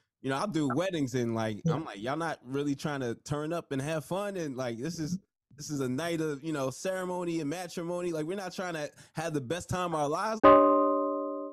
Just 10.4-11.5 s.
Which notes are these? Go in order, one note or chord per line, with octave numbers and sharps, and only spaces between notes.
D4 G4 C#5 D#5 C6 D#6